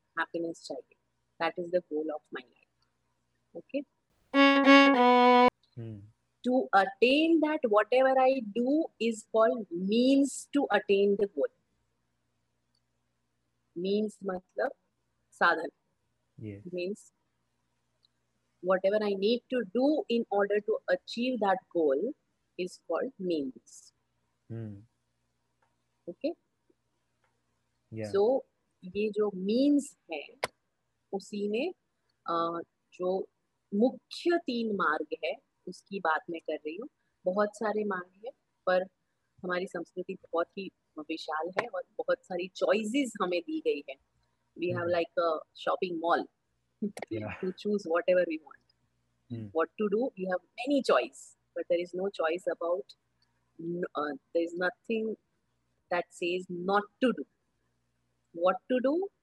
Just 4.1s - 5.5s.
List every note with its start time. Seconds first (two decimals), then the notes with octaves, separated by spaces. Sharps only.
4.35 C#4
4.65 C#4
4.96 B3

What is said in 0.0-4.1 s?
happiness चाहिए that is the goal of my life okay